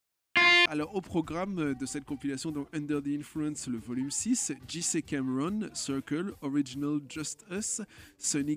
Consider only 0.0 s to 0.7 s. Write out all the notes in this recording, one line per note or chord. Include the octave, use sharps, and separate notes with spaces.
F4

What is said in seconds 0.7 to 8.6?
alors au programme de cette compilation, donc Under the Influence, le volume 6, J.C. Cameron, Circle, Original Just Us, Sunny